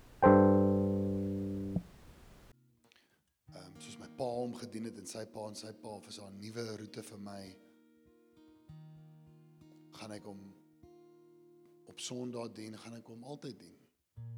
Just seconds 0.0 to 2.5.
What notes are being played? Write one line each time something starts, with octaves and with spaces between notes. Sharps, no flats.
G2 A4 C5 G5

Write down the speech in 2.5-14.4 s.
Ehm um, soos my pa hom gedien het en sy pa en sy pa daar 'n nuwe roete vir my? Gaan ek hom op Sondag dien, gaan ek hom altyd dien.